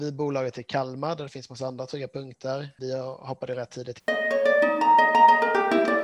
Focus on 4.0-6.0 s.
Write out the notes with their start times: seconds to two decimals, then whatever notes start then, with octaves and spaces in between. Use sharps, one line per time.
4.08 D#5
4.31 C#5
4.45 D5
4.62 D#4
4.81 A#5
4.98 D#5
5.15 A#5
5.28 D#5
5.42 A#4
5.55 G4
5.71 E4
5.88 D5